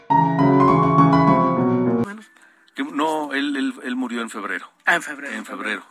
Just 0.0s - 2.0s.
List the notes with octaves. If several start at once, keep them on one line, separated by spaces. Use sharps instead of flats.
C#3 E3 A#5
C#3 F#3 B5
C6
C#3 E3 C#6
C#6
C#3 E3 C#6
B5
C3 F3 C#6
B2 F#3
A#2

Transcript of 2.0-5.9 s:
menos. Que- no, él, él, él murió en febrero. Ah, en febrero. En febrero.